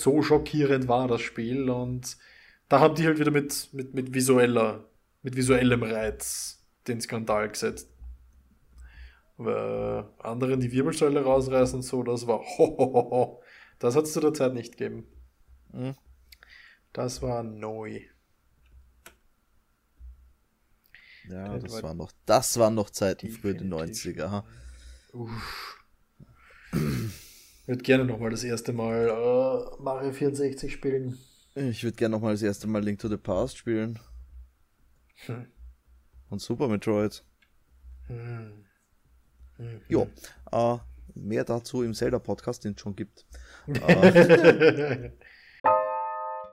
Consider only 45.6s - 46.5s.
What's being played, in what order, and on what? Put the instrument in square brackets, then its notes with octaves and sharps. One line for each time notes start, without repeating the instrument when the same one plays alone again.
[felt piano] C5 D#5 A5 C6 D#6